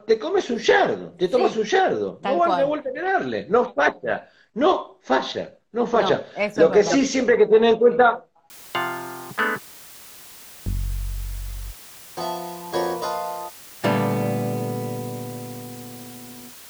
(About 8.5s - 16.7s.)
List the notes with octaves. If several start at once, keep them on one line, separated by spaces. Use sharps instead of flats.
C3 F3 F4 F5 F#5
G#3 A3 B3 C4 D4
F#1
F3 B3 E5 A5
F2 A#3 F#4 B4 C#5
F4 B4 D#5 F5 A5
A#2 D3 G3 A3 B3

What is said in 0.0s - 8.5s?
te comes un yardo, te tomas Sí, un yardo. No vale vuelta a darle, no falla, no falla, no falla. No, Lo que verdad. sí siempre hay que tener en cuenta,